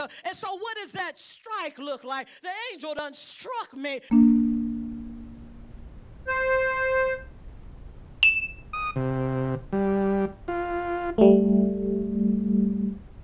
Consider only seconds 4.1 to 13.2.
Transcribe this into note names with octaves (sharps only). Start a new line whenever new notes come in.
A#3 D4
C5
E7
D#6
C3
G3
F4
G3 A3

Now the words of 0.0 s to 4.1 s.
And so, what does that strike look like? The angel done struck me.